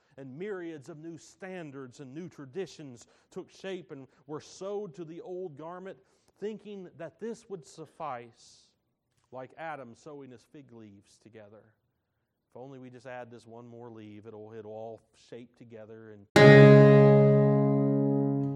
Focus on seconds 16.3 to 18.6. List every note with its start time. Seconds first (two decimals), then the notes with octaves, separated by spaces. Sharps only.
16.36 C#3 G#3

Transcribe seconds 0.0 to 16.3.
And myriads of new standards and new traditions took shape and were sewed to the old garment, thinking that this would suffice, like Adam sewing his fig leaves together. If only we just add this one more leaf, it'll, it'll all shape together and